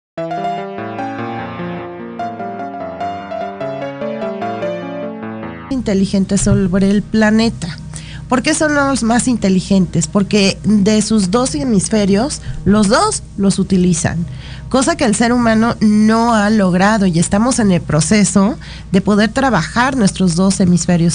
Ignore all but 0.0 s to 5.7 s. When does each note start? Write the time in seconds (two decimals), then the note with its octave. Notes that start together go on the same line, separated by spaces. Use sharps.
0.17 E3 E5
0.31 F5
0.37 G3
0.44 F5
0.58 G3
0.78 A2
0.98 C#4 G5
1.18 A#2
1.39 F2
1.59 F3
1.79 F3
2.00 A#3
2.19 A2 F5
2.39 G3 F5
2.59 C#4 F5
2.74 F5
2.80 F2 E5
3.00 G2 F5
3.21 G2
3.31 E5
3.41 G3 F5
3.61 C#3 E5
3.81 C#4 C#5
4.01 A3 D5
4.21 G3 E5
4.41 A2 F5
4.62 F3 D5
4.82 C#4
5.03 A3
5.22 A2
5.43 E2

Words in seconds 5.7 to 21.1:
inteligentes sobre el planeta. ¿Por qué son los más inteligentes? Porque de sus dos hemisferios, los dos los utilizan, cosa que el ser humano no ha logrado y estamos en el proceso de poder trabajar nuestros dos hemisferios